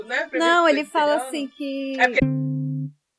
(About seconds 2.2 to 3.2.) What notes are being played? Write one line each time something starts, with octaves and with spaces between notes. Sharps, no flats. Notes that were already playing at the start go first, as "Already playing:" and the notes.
D3 C4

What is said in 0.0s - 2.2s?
né? Não, ele fala assim que. É porque